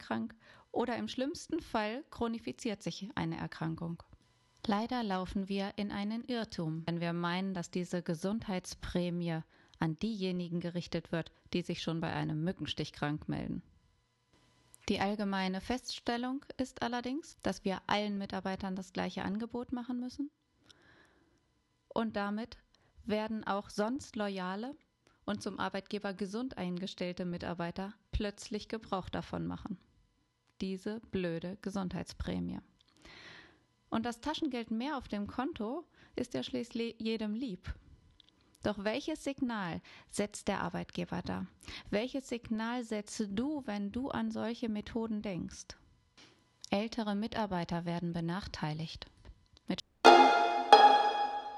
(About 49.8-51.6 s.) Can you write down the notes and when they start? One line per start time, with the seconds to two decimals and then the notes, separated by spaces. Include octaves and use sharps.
50.05 F4 F5 G#5
50.72 G#5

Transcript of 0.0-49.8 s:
krank oder im schlimmsten Fall chronifiziert sich eine Erkrankung. Leider laufen wir in einen Irrtum, wenn wir meinen, dass diese Gesundheitsprämie an diejenigen gerichtet wird, die sich schon bei einem Mückenstich krank melden. Die allgemeine Feststellung ist allerdings, dass wir allen Mitarbeitern das gleiche Angebot machen müssen. Und damit werden auch sonst loyale und zum Arbeitgeber gesund eingestellte Mitarbeiter plötzlich Gebrauch davon machen. Diese blöde Gesundheitsprämie. Und das Taschengeld mehr auf dem Konto ist ja schließlich jedem lieb. Doch welches Signal setzt der Arbeitgeber da? Welches Signal setzt du, wenn du an solche Methoden denkst? Ältere Mitarbeiter werden benachteiligt. Mit